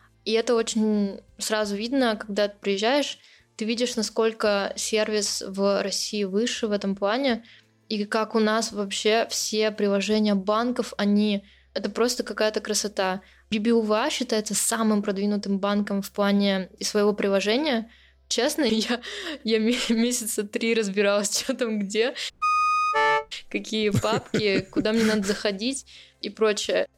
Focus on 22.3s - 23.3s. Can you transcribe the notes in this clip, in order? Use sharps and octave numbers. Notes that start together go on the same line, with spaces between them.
D#6
A4 D5